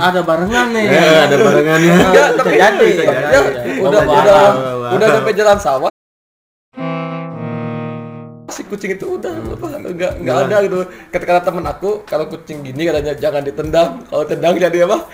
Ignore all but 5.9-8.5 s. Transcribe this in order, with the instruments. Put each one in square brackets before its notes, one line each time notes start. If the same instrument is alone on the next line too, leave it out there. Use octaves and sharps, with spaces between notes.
[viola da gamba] E3 C4
A#2 D#3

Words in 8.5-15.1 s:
si kucing itu udah apa enggak enggak ada gitu. Kata kata temen aku kalau kucing gini katanya jangan ditendang. Kalau tendang jadi apa?